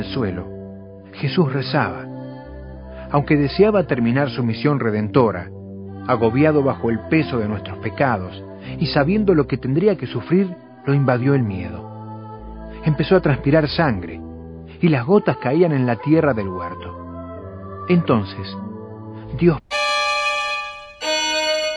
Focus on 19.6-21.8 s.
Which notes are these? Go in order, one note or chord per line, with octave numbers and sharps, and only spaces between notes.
D5 G#5
D#4 F#6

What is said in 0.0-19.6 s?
el suelo, Jesús rezaba. Aunque deseaba terminar su misión redentora, agobiado bajo el peso de nuestros pecados y sabiendo lo que tendría que sufrir, lo invadió el miedo. Empezó a transpirar sangre y las gotas caían en la tierra del huerto. Entonces, Dios